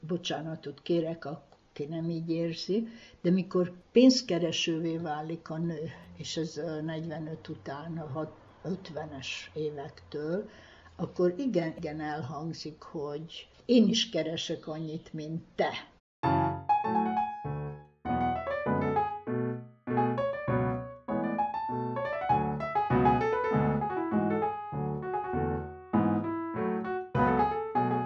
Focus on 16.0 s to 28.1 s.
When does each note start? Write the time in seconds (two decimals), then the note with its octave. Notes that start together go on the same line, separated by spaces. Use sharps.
16.23 F#2 C#3 E3 A5
16.69 G#5
16.84 A2 F#3 A3 A5
16.95 G#5
17.06 F#5
17.17 G#5
17.44 D2 D3 A3
18.05 E2 B2 F#3 B3 F#5
18.21 F#5
18.36 E5
18.47 C#5
18.50 D5
18.66 F#2 D3 G#3 B3 B4
18.81 A4
18.96 G#4
19.27 B2 A3
19.87 B2 A3
19.97 G#4
20.18 C#5
20.33 D5
20.48 C#2 B2 F#3 B3 C#5
21.08 A2 E3 G#3 B3 C#5
21.24 D5
21.38 G#5
21.54 A5
21.69 B2 A3
21.96 C#5
22.05 D5
22.13 E5
22.21 F#5
22.29 D2 D3 F#3 G#5
22.60 E5
22.75 G#4
22.90 C#2 B2 F#3 B3 F#4
23.05 G#4
23.21 A4
23.33 B4
23.44 A4
23.51 D2 D3 G#3 B3
23.81 G#4
23.90 F#4
23.97 E4
24.11 G#2 E3 G#3 F#4
24.30 A4
24.42 G#4
24.72 D2 D3 F#3
25.02 F#4
25.14 G#4
25.24 F#4
25.33 E2 D3 A3
25.93 G#2 E3 G#3 B3
26.24 E4
26.54 A2 F#3 A3
26.84 F#4
27.15 C#2 C#3 F#3 B3 B4
27.27 A4
27.39 G#4
27.51 A4
27.75 B2 F#3 A3 G#4
27.91 G#4